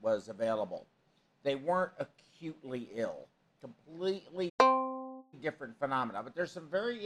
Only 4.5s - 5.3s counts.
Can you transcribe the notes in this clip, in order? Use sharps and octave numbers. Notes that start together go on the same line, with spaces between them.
C4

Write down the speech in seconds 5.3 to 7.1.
different phenomena. But there's some very